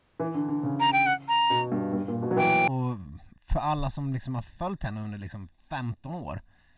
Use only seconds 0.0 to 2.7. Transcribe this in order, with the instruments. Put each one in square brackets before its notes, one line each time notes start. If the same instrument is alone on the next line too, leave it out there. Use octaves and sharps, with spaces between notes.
[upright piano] E3
D3
D3
C#3
[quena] A#5
G5
F#5
A#5
[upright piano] B2
G2
G2
A#2
B2
F#3
[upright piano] E3 [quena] G5